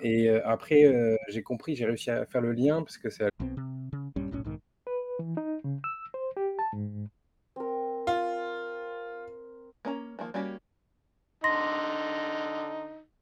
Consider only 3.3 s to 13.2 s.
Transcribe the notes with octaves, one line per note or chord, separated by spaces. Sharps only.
B1 B2 C4
C3
C#3
A#1 G2 G3 C#4
F1 B1 A2 C#4
B1 G#2 D#3
B4
E3
D#4
C#3
E6
C5
G4
A5
G#2
C4 A#4
F4
A#3 C#4 A#5
D#3 F3 A#3
G3 A#3 C#4 F#4 G4
D3 D#4 C6 A#6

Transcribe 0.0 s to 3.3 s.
Et après, euh, j'ai compris, j'ai réussi à faire le lien, parce que c'est à